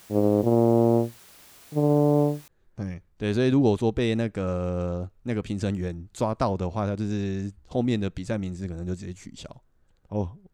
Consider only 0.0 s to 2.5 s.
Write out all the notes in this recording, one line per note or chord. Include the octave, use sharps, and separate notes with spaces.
G#2
A#2
D3